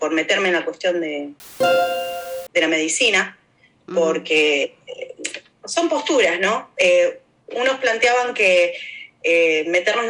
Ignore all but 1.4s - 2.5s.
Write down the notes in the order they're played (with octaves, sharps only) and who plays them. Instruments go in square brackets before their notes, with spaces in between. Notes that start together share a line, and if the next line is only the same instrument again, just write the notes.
[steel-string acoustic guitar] C5 F5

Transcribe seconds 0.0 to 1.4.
por meterme en la cuestión de,